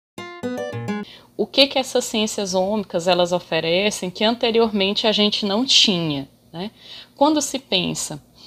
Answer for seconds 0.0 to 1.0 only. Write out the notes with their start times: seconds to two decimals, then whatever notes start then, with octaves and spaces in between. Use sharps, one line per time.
0.18 F4
0.43 B3
0.57 D5
0.72 A#2
0.88 G#3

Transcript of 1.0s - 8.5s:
O que que essas ciências ômicas elas oferecem que anteriormente a gente não tinha? Né? Quando se pensa